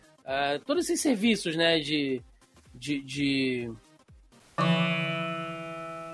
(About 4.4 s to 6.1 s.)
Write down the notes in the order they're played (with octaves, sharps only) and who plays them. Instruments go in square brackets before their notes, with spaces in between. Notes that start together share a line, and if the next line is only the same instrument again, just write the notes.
[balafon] D3 F3 C#6 [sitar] E3